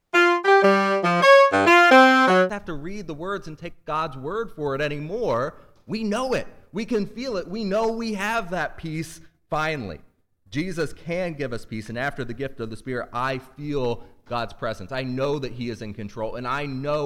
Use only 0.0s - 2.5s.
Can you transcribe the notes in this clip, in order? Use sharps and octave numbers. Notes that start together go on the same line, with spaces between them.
F4
G4
G3
F3
C#5
G2
F4
C4
F#3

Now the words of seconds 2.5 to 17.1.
have to read the words and take God's word for it anymore. We know it. We can feel it. We know we have that peace finally. Jesus can give us peace. And after the gift of the Spirit, I feel God's presence. I know that He is in control, and I know